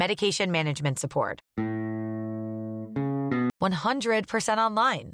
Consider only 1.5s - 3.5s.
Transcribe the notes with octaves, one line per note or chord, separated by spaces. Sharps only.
A2
C#3
B2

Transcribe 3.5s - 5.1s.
100% online.